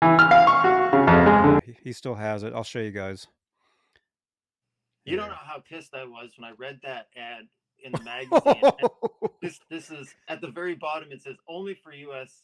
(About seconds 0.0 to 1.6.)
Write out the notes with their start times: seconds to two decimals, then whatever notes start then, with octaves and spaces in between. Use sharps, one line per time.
0.02 E3
0.19 F6
0.31 F5
0.47 C#6
0.64 F#4
0.93 C#3
1.07 F2
1.26 G#3
1.44 D3